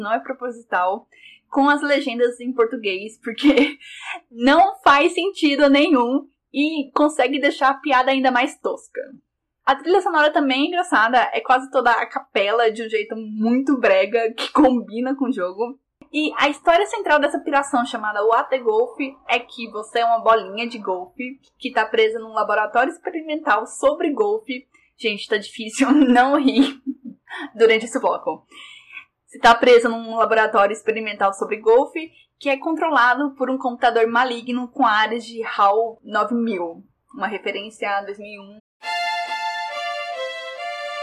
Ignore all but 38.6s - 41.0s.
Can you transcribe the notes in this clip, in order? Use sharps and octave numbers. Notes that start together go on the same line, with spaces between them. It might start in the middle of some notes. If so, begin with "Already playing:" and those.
F5 A5
F5 A5
D5 F5
C5 E5
D5 F5